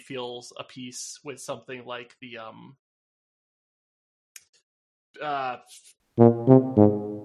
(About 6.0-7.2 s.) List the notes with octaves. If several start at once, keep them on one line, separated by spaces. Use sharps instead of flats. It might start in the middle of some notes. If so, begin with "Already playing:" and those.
A#2
C3
G#2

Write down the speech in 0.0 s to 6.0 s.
feels a piece with something like the um. Uh,